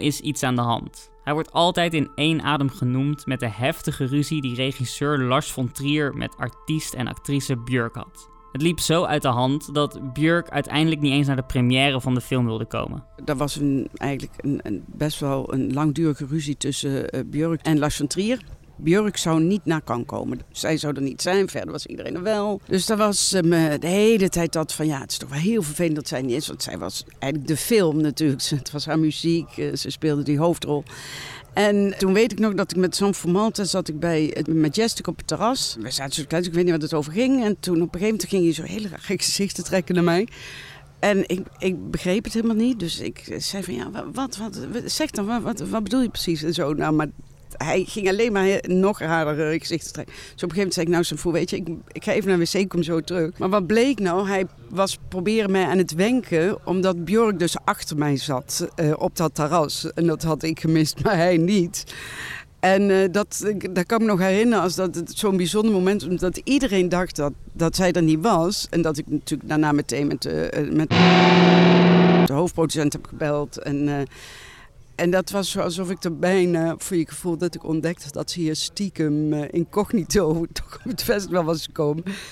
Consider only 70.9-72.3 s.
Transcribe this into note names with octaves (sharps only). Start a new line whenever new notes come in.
A#2 F3 E4 F#4